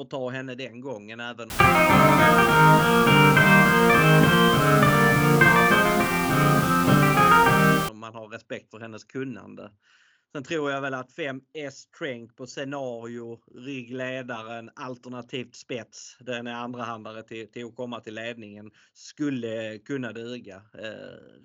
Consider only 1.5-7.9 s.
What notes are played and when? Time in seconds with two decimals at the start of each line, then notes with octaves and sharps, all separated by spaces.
1.60 F3 C4 G4
1.75 D#4
1.90 D3 G3 C4 D4
1.99 D#4
2.09 D4
2.18 F3 A#3 D#4
2.38 G4
2.47 D#3 G#3 C4 A#4
2.78 F3 A#3
3.06 D3 G3 C4 A#4
3.36 D#3 G3 A#3 C5
3.65 F3 A#3
3.90 D5
3.94 D#3 G#3 C4 C5
4.23 F3 A#3 C5
4.53 D3 G#3 C4
4.82 D3 G3 A#3 D5
5.12 D3 F3 A#3
5.41 F3 A#3 C5
5.56 D5
5.70 F3 G#3 C4 C5
5.85 F4
6.00 F3 C4 G4
6.29 D3 F3 G#3 C4
6.59 F3 C4
6.87 D3 G3 C4
7.03 G4
7.17 F3 C4 G#4
7.31 A#4
7.46 D#3 G3 C4 G4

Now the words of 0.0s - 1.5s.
ta henne den gången även